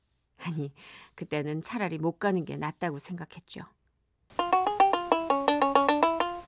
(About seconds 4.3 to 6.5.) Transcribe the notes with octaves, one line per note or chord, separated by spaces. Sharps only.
F4
F#4
G#4
G4
F4
E4
C#4
D4
C#4
C#4
D4
E4
F4